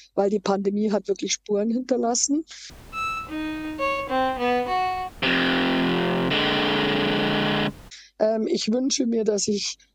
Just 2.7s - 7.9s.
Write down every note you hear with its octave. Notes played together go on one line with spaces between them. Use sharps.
E6
D#4
C#5
C4
B3
F#4
F2 C3
D3 G#3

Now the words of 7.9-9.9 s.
Ähm, ich wünsche mir, dass ich